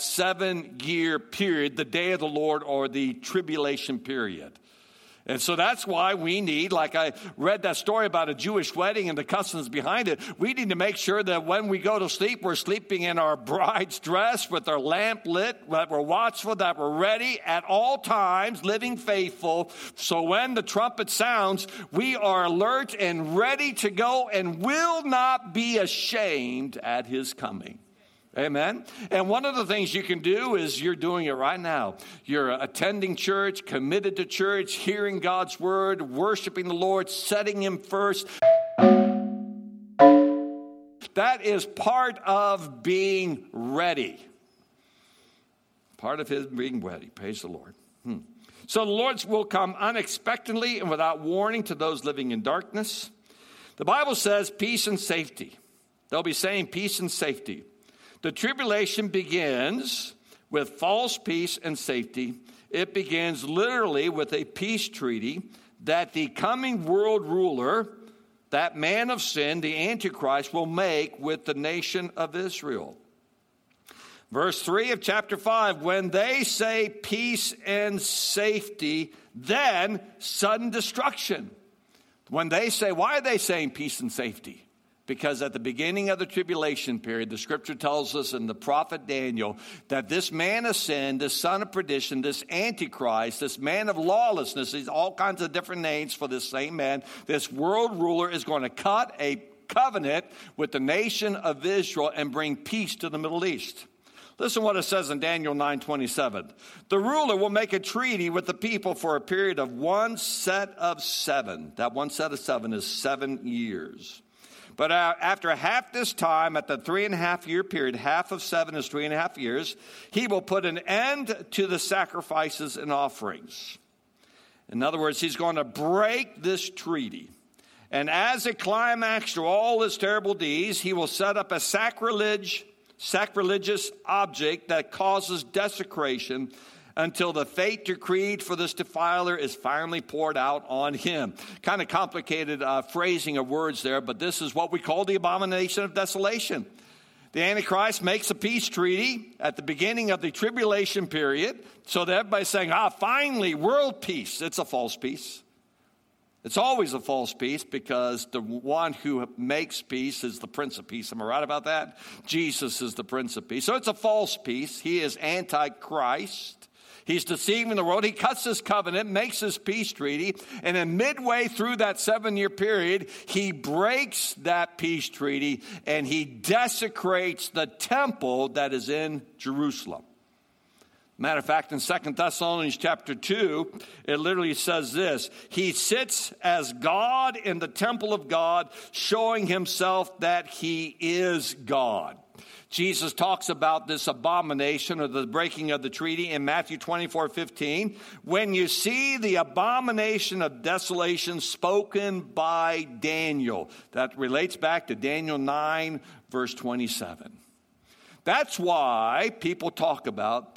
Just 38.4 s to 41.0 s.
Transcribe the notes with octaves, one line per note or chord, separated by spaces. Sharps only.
E5
G#3 A3 B3 F#4 C#5 F#5
D4 A4 C#5 F5